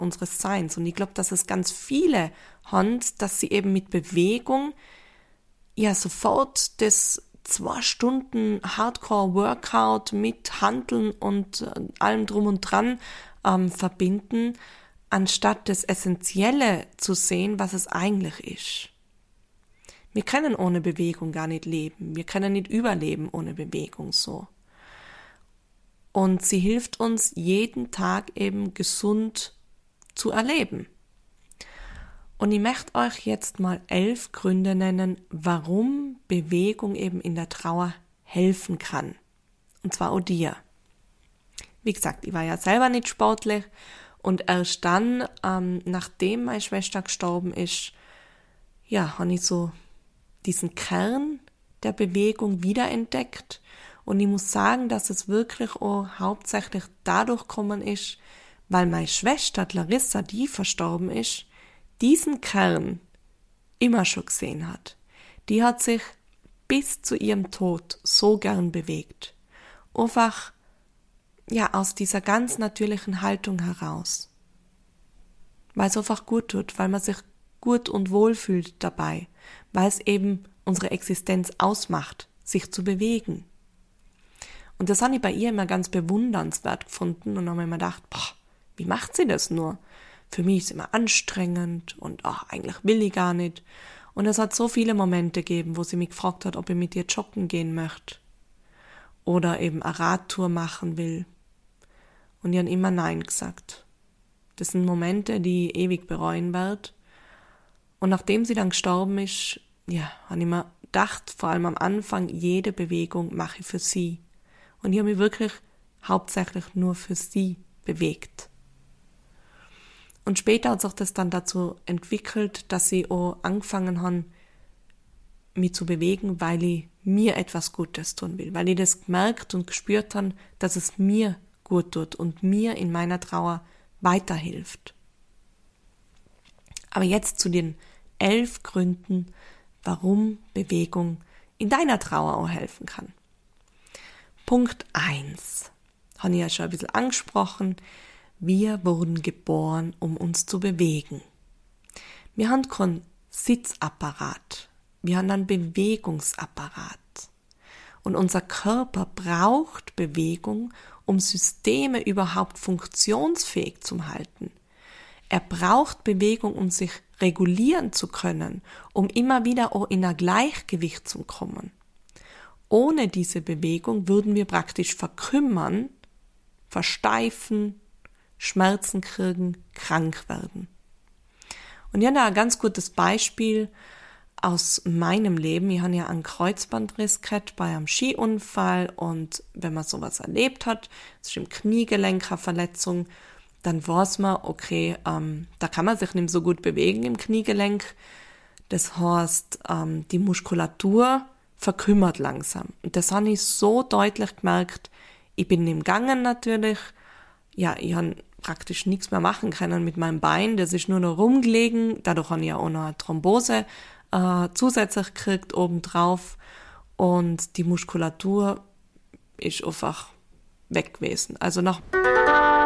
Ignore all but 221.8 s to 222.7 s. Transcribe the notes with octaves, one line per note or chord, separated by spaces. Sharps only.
F#4
B3
A4
D4